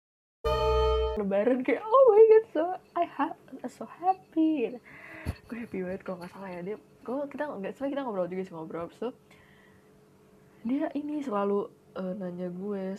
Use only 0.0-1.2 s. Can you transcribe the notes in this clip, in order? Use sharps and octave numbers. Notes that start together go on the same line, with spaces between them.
B1 A4 D#5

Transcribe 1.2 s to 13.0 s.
lebaran kayak oh my god so I ha so happy. Gue happy banget kalau nggak salah ya. Dia gue kita nggak salah kita ngobrol juga sih ngobrol. So dia ini selalu uh, nanya gue